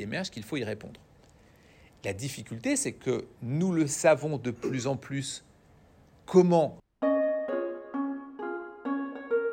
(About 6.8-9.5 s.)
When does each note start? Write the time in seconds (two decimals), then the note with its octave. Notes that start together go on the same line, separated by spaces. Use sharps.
7.02 C#4 D#5
7.48 F4 G#4 C#5
7.94 C#4
8.39 F4 G#4
8.85 C#4 C#5
9.15 C#5
9.31 A#4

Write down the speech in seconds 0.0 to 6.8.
émerge qu'il faut y répondre. La difficulté, c'est que nous le savons de plus en plus comment